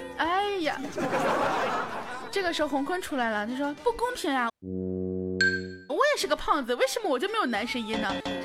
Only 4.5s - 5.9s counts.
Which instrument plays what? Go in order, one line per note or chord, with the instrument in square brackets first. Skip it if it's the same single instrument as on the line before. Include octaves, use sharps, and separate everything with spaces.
[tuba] F#2
[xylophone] G6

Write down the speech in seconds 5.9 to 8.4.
我也是个胖子，为什么我就没有男声音呢？”